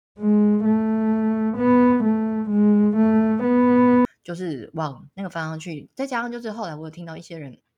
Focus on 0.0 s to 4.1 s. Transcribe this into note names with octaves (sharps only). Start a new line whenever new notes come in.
G#3
A3
B3
A3
G#3
A3
B3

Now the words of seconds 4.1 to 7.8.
就是往那个方向去。再加上就是后来我有听到一些人